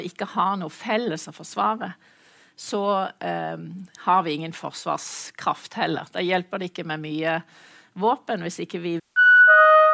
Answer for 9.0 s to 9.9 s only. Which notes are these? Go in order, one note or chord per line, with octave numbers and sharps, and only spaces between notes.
F#6
D#5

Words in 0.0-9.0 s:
ikke har noe felles å forsvare, så eh, har vi ingen forsvarskraft heller. Da hjelper det ikke med mye våpen hvis ikke vi